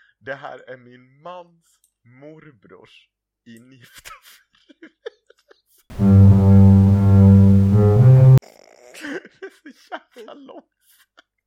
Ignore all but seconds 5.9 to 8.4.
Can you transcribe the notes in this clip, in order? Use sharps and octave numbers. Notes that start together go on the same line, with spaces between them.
G2
G2
G2
G#2
C3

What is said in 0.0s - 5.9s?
det här är min mans morbrors ingifta fru.